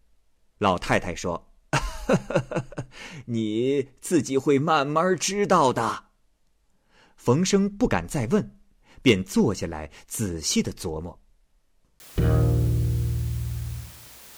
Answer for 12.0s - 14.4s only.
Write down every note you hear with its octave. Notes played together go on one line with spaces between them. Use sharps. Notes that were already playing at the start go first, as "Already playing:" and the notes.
A#1 D#2